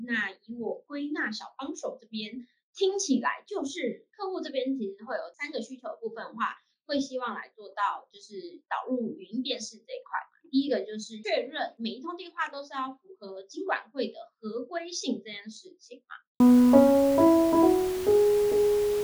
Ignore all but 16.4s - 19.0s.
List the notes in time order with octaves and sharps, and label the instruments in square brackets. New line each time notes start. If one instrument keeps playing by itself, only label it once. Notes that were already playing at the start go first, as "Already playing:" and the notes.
Already playing: [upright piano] B3
C#4
E4
E4
F#4
G#4
G#4